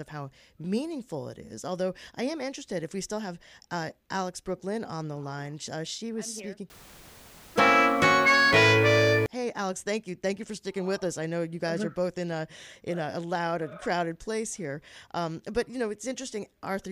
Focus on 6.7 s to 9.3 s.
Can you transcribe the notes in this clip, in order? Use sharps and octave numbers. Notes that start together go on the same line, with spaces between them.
A#3 C4 C#4 E4
C#4 F#4 C#6
C#5
A2 A#4 B4
D5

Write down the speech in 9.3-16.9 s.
Hey, Alex, thank you, thank you for sticking with us. I know you guys are both in a in a, loud and crowded place here, um, but you know it's interesting, Arthur.